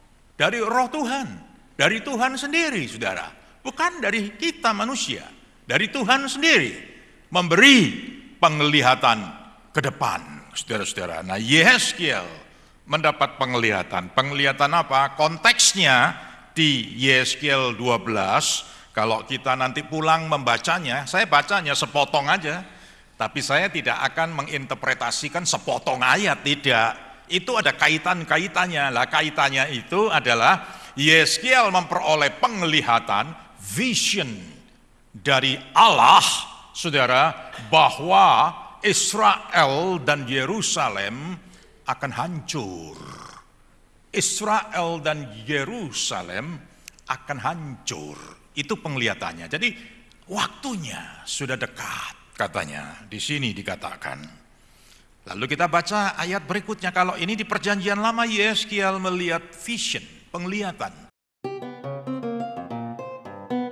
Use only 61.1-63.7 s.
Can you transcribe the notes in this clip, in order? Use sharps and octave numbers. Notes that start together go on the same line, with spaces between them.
G4
B3
C#3
C4
A#3
F5
F2
A#2
C5
G2
B3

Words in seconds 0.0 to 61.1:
dari roh Tuhan, dari Tuhan sendiri, saudara. Bukan dari kita manusia, dari Tuhan sendiri memberi penglihatan ke depan, saudara-saudara. Nah, Yeskiel mendapat penglihatan. Penglihatan apa? Konteksnya di Yeskiel 12, kalau kita nanti pulang membacanya, saya bacanya sepotong aja, tapi saya tidak akan menginterpretasikan sepotong ayat, tidak. Itu ada kaitan-kaitannya. Lah kaitannya itu adalah Yeskiel memperoleh penglihatan, vision dari Allah, saudara, bahwa Israel dan Yerusalem akan hancur Israel dan Yerusalem akan hancur. Itu penglihatannya. Jadi waktunya sudah dekat katanya. Di sini dikatakan. Lalu kita baca ayat berikutnya, kalau ini di perjanjian lama Yeskiel melihat vision, penglihatan